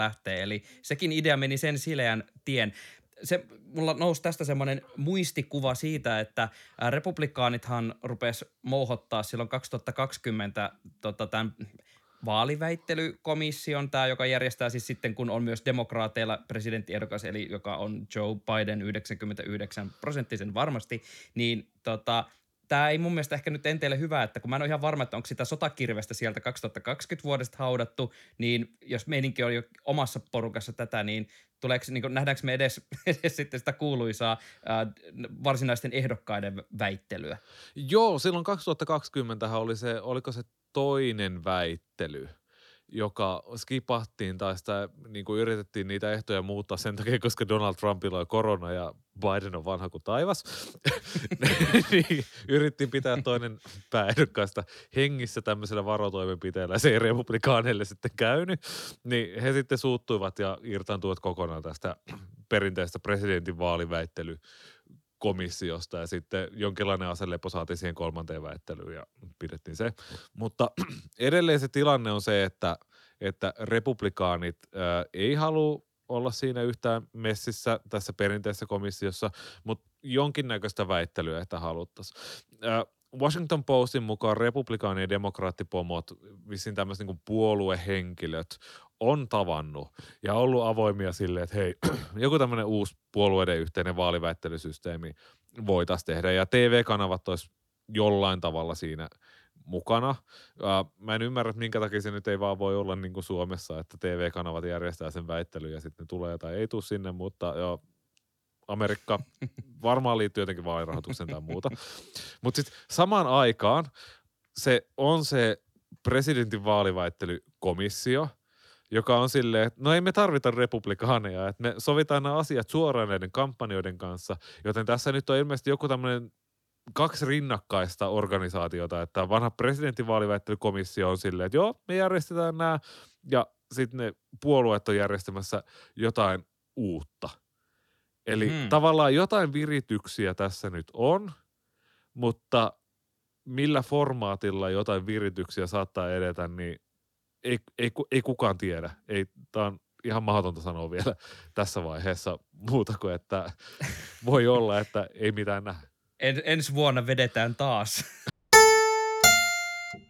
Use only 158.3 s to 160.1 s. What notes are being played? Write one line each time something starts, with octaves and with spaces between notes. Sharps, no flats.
A4
F5